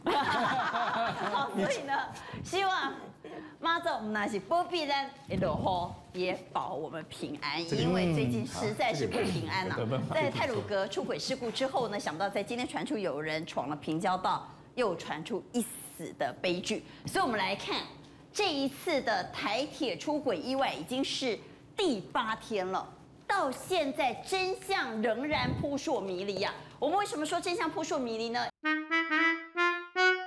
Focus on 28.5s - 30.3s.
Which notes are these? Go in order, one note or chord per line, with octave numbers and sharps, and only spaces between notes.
D#4
E4
D#4
E4
F4
F#4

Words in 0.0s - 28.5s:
好， 所以呢，希望妈祖那是不必然一路也保我们平安，因为。最近实在是不平安呐、啊，在泰鲁阁出轨事故之后呢，想不到在今天传出有人闯了平交道，又传出一死的悲剧。所以，我们来看这一次的台铁出轨意外已经是第八天了，到现在真相仍然扑朔迷离呀。我们为什么说真相扑朔迷离呢？